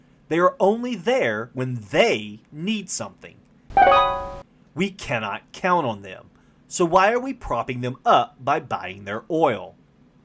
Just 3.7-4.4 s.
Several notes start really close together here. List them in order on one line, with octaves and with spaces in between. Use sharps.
G5 F#5 C#5 D#6 B5